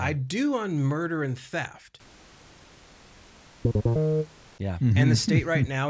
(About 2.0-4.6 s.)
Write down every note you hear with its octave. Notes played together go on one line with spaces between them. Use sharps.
A#2
G#2
A#2
D#3